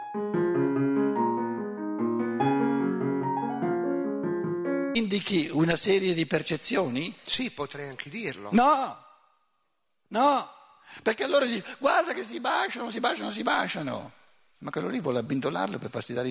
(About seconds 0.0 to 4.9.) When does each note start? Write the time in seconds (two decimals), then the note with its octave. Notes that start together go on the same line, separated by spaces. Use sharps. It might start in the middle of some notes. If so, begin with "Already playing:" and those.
Already playing: G#5
0.14 G#3
0.34 F3
0.54 C#3
0.76 C#3
0.96 G#3
1.16 A#2 A#5
1.37 B3
1.58 G#3
1.77 D#4
1.99 A#2
2.19 B3
2.40 C#3 G#5
2.60 A#3
2.80 F#3
3.01 C#3
3.21 C#3 A#5
3.36 G#5
3.42 A#3
3.49 F#5
3.62 F3 F5
3.84 C#4
4.04 G#3
4.23 F3
4.44 F3
4.65 C#4